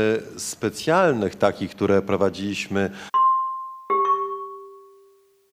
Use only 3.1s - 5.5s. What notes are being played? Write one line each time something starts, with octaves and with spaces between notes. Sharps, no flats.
C6
G4
C#6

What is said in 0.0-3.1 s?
y, specjalnych, takich, które prowadziliśmy